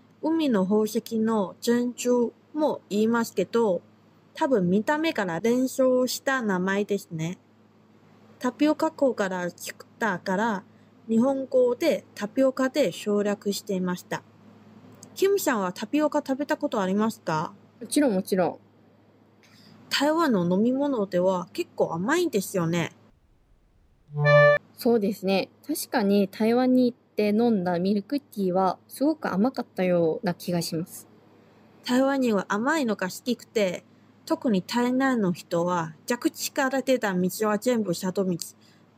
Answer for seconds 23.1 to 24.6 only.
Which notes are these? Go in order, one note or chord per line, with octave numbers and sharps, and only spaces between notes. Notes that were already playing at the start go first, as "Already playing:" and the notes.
D3
D5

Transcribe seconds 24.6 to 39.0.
そうですね。確かに台湾に行って飲んだミルクティーはすごく甘かったような気がします。台湾人は甘いのが好きくて、特に台南の人は蛇口から出た道は全部里道。